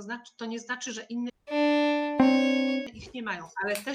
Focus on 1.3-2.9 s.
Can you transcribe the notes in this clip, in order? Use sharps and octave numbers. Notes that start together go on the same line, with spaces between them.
D4
C4 C#5